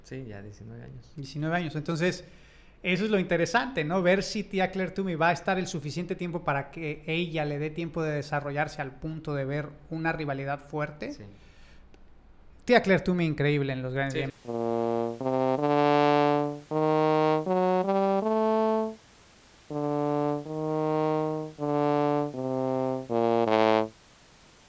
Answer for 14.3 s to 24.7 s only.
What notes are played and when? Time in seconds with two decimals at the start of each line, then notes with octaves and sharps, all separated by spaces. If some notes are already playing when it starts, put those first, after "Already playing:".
14.46 A#2
15.21 C3
15.58 D3
16.72 D#3
17.46 F#3
17.84 G3
18.22 A3
19.71 D3
20.47 D#3
21.59 D3
22.34 C3
23.10 A#2
23.47 A2